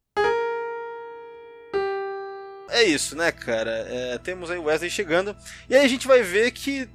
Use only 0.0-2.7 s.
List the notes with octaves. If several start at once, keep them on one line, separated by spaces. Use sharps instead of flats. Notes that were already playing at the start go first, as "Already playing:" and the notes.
G#4
A#4
G4